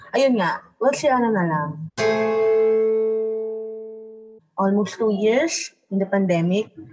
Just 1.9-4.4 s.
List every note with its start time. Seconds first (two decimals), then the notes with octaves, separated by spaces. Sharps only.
1.98 A3 G#4 C5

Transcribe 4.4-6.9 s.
Almost two years in the pandemic,